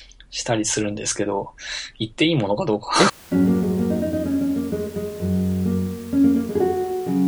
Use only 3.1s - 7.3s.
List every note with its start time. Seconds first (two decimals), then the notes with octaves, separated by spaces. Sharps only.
3.31 G#2 F#3 C#4
3.47 A#3
3.63 G#3
3.79 A#3
3.90 D#4
4.02 D#4
4.13 D#4
4.25 C#4
4.41 C#4
4.56 A#3
4.72 G#3
4.96 G#3
5.19 F#2 F#3
5.65 A#3
6.13 C#4
6.24 A#3
6.36 A#3
6.48 G#3
6.55 G#4
6.60 F#4
7.06 C#3 F#3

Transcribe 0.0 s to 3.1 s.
したりするんですけど、言っていいものかどうか